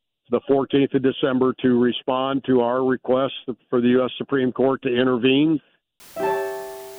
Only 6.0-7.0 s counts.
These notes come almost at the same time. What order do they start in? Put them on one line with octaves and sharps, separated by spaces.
E5 G4 A5 C#5 C#6